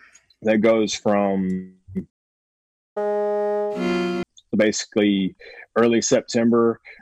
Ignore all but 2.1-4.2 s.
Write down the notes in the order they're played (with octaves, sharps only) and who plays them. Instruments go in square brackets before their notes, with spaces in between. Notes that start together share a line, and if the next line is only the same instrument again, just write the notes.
[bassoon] G#3
[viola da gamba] F#3 B3 F4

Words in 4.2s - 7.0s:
basically early September